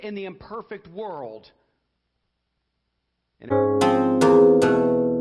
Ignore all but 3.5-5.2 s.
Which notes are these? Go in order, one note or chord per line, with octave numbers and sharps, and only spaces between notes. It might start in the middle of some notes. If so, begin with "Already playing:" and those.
Already playing: G#2 C#4
F3 C4
E2 A#3
B2 A3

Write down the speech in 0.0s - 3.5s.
in the imperfect world. And